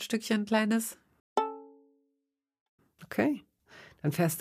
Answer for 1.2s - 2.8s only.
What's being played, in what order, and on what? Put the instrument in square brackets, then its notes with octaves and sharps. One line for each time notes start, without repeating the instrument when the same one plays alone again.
[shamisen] C#4 A4